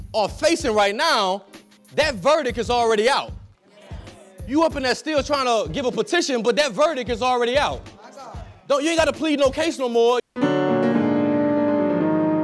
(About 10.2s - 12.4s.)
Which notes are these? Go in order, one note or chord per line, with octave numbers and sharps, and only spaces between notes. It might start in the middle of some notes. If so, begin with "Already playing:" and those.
B3
D3 F#3 D4
A#2 A#3
A#3
G#2 G#3 D4
A#3
G#3
F#3
F3
D#3 D#4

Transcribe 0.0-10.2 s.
are facing right now, that verdict is already out. You up in there still trying to give a petition, but that verdict is already out. Don't you ain't got to plead no case no more.